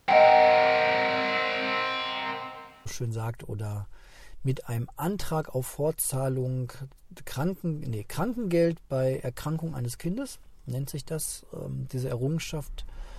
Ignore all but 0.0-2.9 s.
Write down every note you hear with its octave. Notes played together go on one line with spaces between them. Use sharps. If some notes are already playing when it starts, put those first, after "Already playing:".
C4 A#4 D#5 F#5 G5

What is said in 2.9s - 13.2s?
schön sagt, oder mit einem Antrag auf Fortzahlung Kranken, nee, Krankengeld bei Erkrankung eines Kindes, nennt sich das, ähm, diese Errungenschaft